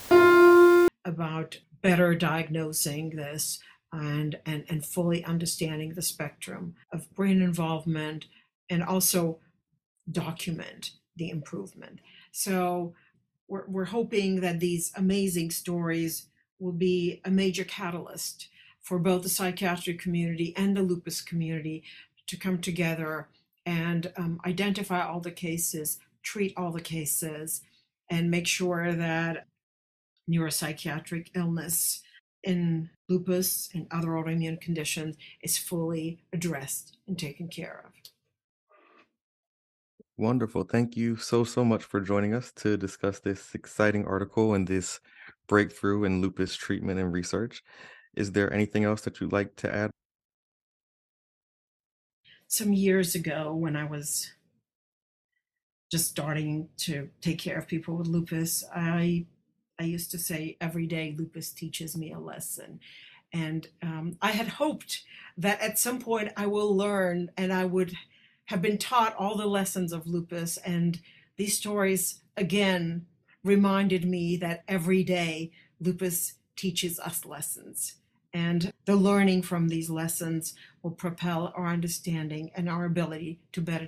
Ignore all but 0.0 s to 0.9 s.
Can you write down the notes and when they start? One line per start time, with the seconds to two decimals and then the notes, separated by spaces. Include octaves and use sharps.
0.11 F4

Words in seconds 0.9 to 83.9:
about better diagnosing this and, and, and fully understanding the spectrum of brain involvement and also document the improvement. So we're, we're hoping that these amazing stories will be a major catalyst for both the psychiatric community and the lupus community to come together and um, identify all the cases, treat all the cases, and make sure that neuropsychiatric illness in lupus and other autoimmune conditions is fully addressed and taken care of. Wonderful. Thank you so, so much for joining us to discuss this exciting article and this breakthrough in lupus treatment and research. Is there anything else that you'd like to add? Some years ago, when I was just starting to take care of people with lupus, I I used to say every day lupus teaches me a lesson. And um, I had hoped that at some point I will learn and I would have been taught all the lessons of lupus. And these stories, again, reminded me that every day lupus teaches us lessons. And the learning from these lessons will propel our understanding and our ability to better